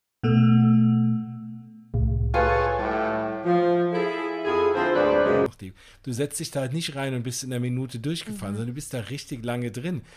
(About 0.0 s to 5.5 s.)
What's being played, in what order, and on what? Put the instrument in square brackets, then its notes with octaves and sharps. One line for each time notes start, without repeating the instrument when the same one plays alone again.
[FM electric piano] B2 A3
[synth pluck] C2 A2
[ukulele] F4 B4 G#5 [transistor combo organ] G#4 A4 C#5
[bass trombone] A2 [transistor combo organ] G3
[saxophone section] F3
E4 G#4 A4
F2 E4 G#4
D3 C4 F4 C5
D2 G#2 F#3 B4 C5 D5
F#2 A#2 C#3 G#3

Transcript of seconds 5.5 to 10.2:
noch lieb. Du setzt dich da halt nicht rein und bist in einer Minute durchgefahren, mhm. sondern du bist da richtig lange drin.